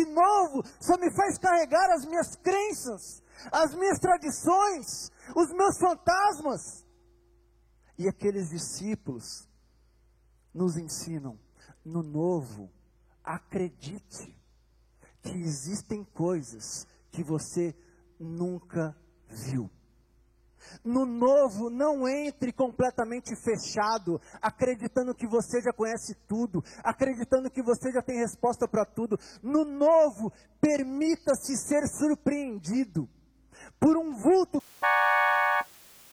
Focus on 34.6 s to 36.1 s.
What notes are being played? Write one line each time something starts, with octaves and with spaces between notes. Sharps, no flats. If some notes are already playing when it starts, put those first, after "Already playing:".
D5 F#5 G#5 A#5 C#6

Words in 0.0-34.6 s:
novo só me faz carregar as minhas crenças, as minhas tradições, os meus fantasmas. E aqueles discípulos nos ensinam: no novo, acredite que existem coisas que você nunca viu. No novo, não entre completamente fechado, acreditando que você já conhece tudo, acreditando que você já tem resposta para tudo. No novo, permita-se ser surpreendido por um vulto